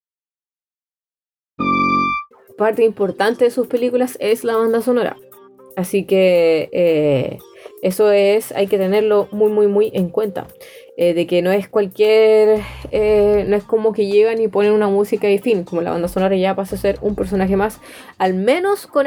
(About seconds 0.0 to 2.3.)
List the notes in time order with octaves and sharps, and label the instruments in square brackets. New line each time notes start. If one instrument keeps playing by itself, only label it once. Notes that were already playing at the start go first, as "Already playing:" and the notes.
[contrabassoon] F#1 [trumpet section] D6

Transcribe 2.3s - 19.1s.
parte importante de sus películas es la banda sonora. Así que eh, eso es, hay que tenerlo muy, muy, muy en cuenta. Eh, de que no es cualquier, eh, no es como que llegan y ponen una música y fin, como la banda sonora ya pasa a ser un personaje más, al menos con